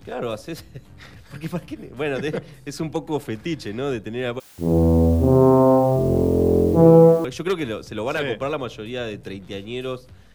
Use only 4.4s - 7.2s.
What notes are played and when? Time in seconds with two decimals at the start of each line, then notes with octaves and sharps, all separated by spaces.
4.60 E2
5.20 C3
5.95 F1
6.73 E3